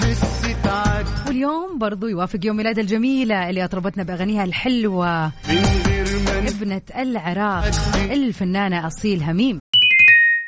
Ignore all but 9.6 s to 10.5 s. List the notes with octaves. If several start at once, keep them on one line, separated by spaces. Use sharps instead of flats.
F#7
D#7
C7
D#7
A#6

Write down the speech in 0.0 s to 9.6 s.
واليوم برضو يوافق يوم ميلاد الجميلة اللي أطربتنا بأغانيها الحلوة. ابنة العراق الفنانة أصيل هميم.